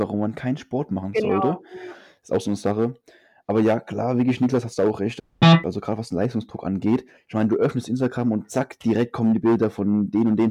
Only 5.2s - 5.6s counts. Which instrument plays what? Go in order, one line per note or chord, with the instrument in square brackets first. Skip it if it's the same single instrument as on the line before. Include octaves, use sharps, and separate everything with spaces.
[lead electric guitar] E3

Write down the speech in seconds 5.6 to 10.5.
Also gerade was den Leistungsdruck angeht. Ich meine, du öffnest Instagram und zack, direkt kommen die Bilder von den und den